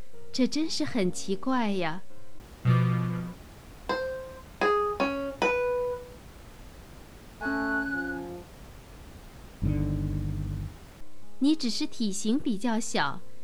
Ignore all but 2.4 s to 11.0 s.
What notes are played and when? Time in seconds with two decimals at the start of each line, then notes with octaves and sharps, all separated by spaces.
2.65 B2 F3 D6
3.89 C5
4.61 G#4
5.00 C#4
5.42 B4
7.41 A3 C#4 G#5 F#6
7.93 F3
9.62 G1 D#2 D3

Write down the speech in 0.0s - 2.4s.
：“这真是很奇怪呀，